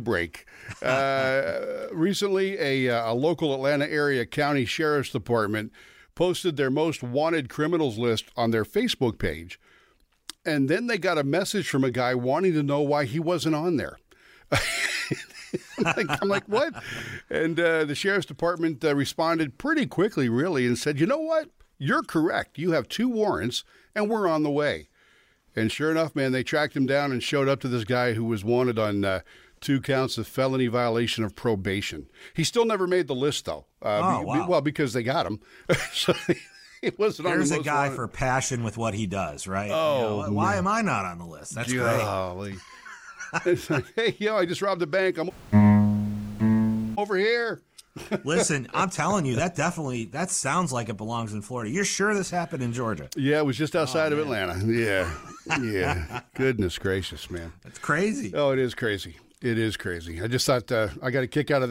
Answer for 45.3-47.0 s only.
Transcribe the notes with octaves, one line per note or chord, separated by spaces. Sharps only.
G#2
A2